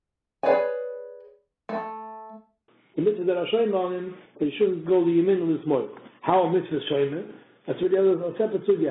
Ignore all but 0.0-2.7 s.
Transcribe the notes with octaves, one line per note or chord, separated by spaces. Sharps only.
G#4 B4 C#5 D5 G#5
A3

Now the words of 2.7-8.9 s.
The mitzvahs that shoyme on him, that you shouldn't go the yamin on this more. How a mitzvah shoyme? That's really a, a separate sugya.